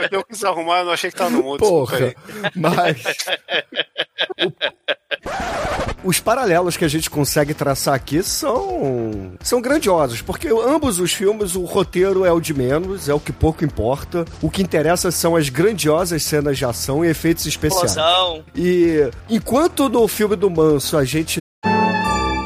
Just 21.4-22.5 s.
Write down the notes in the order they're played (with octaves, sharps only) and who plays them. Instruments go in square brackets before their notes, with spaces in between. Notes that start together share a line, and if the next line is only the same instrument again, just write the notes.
[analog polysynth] G#2 F#3 A3 [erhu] A5
[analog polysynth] C2 D6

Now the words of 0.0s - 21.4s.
Eu quis arrumar, eu não achei que tava no desculpa Porra, aí. mas. o- Os paralelos que a gente consegue traçar aqui são são grandiosos, porque ambos os filmes o roteiro é o de menos, é o que pouco importa. O que interessa são as grandiosas cenas de ação e efeitos especiais. Explosão. E enquanto no filme do Manso a gente